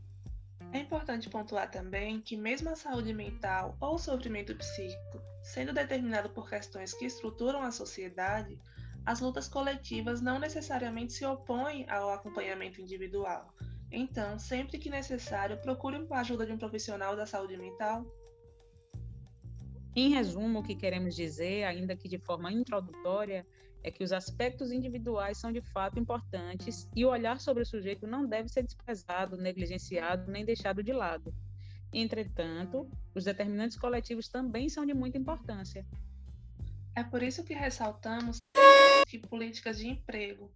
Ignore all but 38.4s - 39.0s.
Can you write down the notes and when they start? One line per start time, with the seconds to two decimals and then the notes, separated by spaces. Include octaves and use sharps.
38.59 C#5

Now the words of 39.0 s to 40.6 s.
que políticas de emprego,